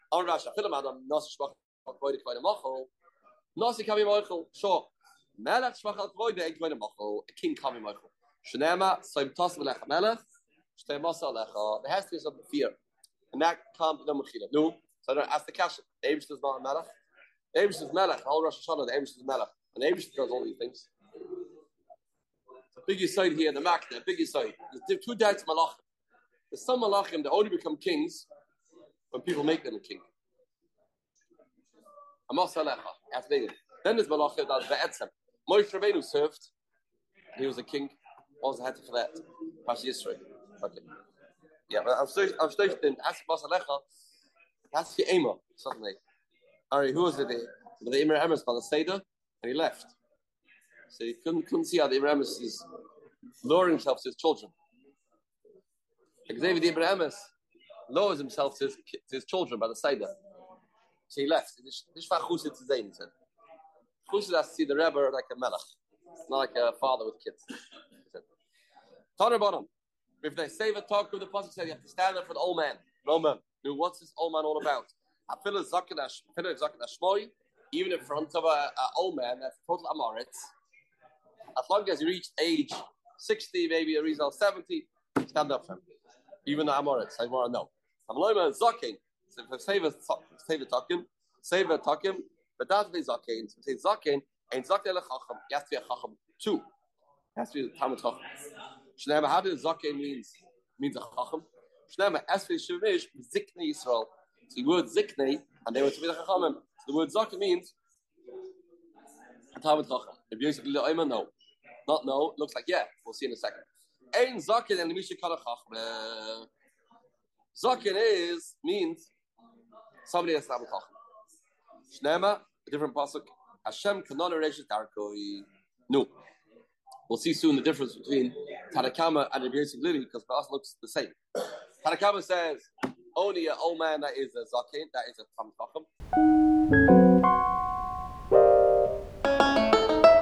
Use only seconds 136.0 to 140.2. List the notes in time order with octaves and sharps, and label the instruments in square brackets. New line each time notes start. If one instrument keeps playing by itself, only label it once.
[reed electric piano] D#4 F#5
D#2 G#2 C#4 A4 G#6
F#3 C4 F#4 B4 C5 F#5
F#5 C6 C#6
G4 A#4 C5 D5 D#5 F5
[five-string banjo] C#4
C#4
A3
A4
D#4
E5